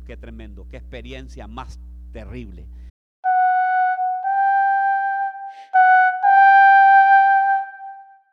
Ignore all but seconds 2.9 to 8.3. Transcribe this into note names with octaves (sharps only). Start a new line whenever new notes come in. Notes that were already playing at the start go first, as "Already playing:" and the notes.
F#5
G5
F#5
G5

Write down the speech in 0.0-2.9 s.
qué tremendo, qué experiencia más terrible.